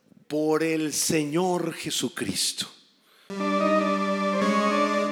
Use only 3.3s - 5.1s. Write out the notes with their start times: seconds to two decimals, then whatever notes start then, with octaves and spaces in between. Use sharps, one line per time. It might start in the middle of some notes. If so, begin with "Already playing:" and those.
Already playing: G3
3.40 D4 D5
3.60 D#4 D#5
3.80 D4 D5
4.33 C5
4.41 G#3 C#4 C#5
4.60 D#5
4.71 D4 D5